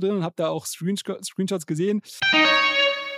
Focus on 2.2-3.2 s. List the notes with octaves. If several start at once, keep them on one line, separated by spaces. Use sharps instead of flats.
G5
D#4
C#5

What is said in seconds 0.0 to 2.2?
drin und habe da auch Screenshots gesehen